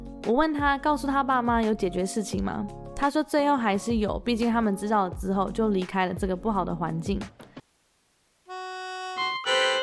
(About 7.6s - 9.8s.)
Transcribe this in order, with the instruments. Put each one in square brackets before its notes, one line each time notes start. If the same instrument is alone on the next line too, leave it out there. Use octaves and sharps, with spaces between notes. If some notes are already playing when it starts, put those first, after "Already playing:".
[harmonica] F#4
[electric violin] C6
[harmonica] G4 A4 B4 [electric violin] C5 F#6